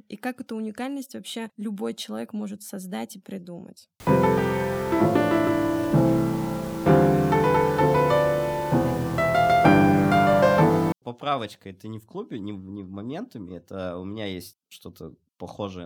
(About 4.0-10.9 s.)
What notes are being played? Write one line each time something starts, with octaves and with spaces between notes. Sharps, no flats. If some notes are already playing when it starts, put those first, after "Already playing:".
F2 C3 G3 B4
A4
G4
E4
A1 A2 F3 A3 F4
D4
E4
E4
C2 C3 E3 A3 C4
E2 D3 G3 C4 F4 G4
A4
B4
A4
D2 D3 F3 C4 F4 A4
B4
D5
E1 E2 C3 E3 B3
E5
F5
F5
A1 G2 D3 G3 D4 G5
F5
D5
C5
A1 G2 E3 B3 E4 A4